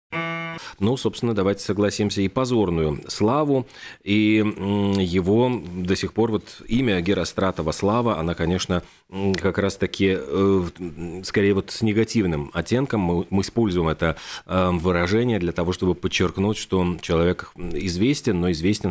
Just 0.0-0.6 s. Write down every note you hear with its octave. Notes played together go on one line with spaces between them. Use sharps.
E3